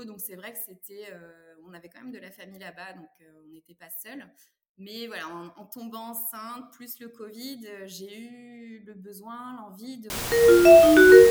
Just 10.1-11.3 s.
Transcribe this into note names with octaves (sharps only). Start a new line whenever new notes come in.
A#4
F4
E5
D#4
F#4
A#4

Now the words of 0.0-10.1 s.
Donc c'est vrai que c'était, euh, on avait quand même de la famille là-bas, donc euh, on n'était pas seuls. Mais voilà, en, tombant enceinte, plus le Covid, euh, j'ai eu le besoin, l'envie de